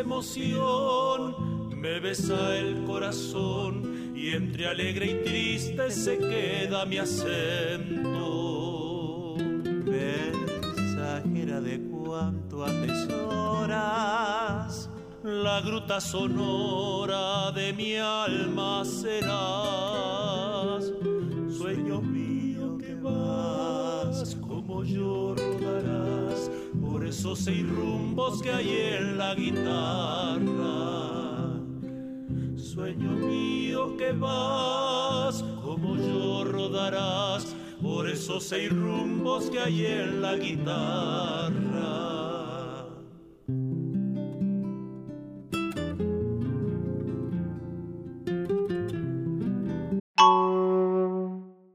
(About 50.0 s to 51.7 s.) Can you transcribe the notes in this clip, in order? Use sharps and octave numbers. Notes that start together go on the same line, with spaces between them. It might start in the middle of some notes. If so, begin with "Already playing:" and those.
F#3 A5 B5 C#6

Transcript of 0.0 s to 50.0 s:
emoción, me besa el corazón y entre alegre y triste se queda mi acento. Mensajera de cuanto atesoras, la gruta sonora de mi alma serás. Vas, como yo rodarás por esos seis rumbos que hay en la guitarra. Sueño mío que vas, como yo rodarás por esos seis rumbos que hay en la guitarra.